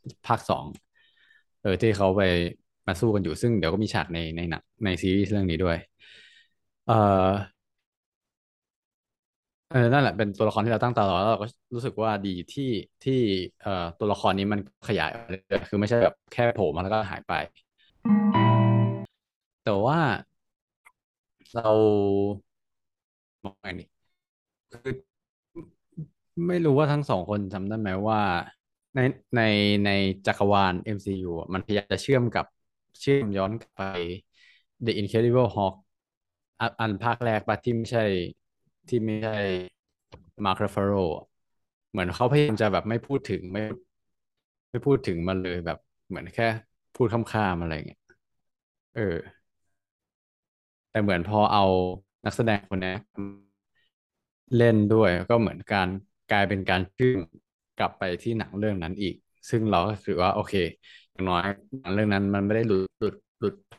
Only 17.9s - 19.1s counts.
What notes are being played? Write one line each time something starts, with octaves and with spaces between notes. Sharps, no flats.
G#3 A#3
A#2 G3 E4 B5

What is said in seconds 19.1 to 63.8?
แต่ว่าเรามองไงนี่คือไม่รู้ว่าทั้งสองคนจำได้ไหมว่าในในใน จักรวาล MCU มันพยายามจะเชื่อมกับ เชื่อมย้อนกลับไป The Incredible Hulk อันภาคแรกปะที่ไม่ใช่ที่ไม่ใช่ มาร์ค r ัฟาโร เหมือนเขาพยายามจะแบบไม่พูดถึงไม่ไม่พูดถึงมันเลยแบบเหมือนแค่พูดข้ามๆอะไรเงี้ยเออแต่เหมือนพอเอานักแสดงคนนี้เล่นด้วยก็เหมือนการกลายเป็นการเชื่อมกลับไปที่หนังเรื่องนั้นอีกซึ่งเราก็ถือว่าโอเคอย่างน้อยหนังเรื่องนั้นมันไม่ได้หลุดหลุดหลุด